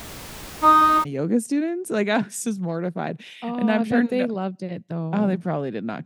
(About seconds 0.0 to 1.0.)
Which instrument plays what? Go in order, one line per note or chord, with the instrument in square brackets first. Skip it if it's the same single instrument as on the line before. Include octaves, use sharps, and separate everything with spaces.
[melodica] D#4